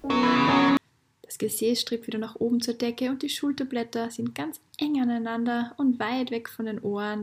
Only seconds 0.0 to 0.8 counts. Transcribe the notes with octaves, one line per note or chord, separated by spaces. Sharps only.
C#4
F#3 B3
E3
C#3
F#3 C#4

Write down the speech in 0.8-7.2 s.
Das Gesäß strebt wieder nach oben zur Decke und die Schulterblätter sind ganz eng aneinander und weit weg von den Ohren.